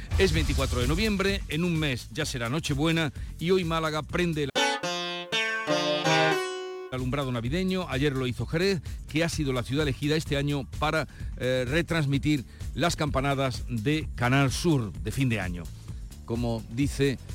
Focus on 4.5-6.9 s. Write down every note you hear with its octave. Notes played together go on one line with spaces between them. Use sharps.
B3 C#4 A4
F3
A3
D3 F3
C3 D#3 C4
F#4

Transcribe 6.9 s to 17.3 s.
alumbrado navideño. Ayer lo hizo Jerez, que ha sido la ciudad elegida este año para eh, retransmitir las campanadas de Canal Sur de fin de año. Como dice